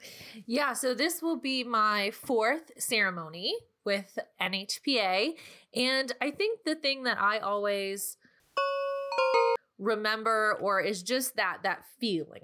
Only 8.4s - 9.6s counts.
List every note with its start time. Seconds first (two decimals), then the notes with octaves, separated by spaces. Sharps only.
8.57 C#5 C#6
9.12 A#5
9.18 C5 C6
9.34 A#4 A#5